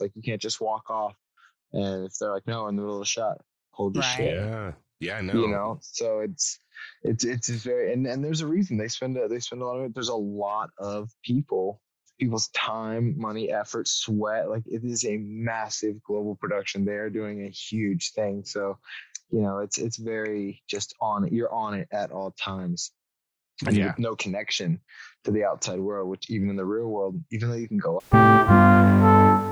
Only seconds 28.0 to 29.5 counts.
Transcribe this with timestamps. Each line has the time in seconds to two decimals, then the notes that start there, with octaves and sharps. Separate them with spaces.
28.13 A2 C3 A3 G4
28.48 G2 G3 B3 F4
29.03 A4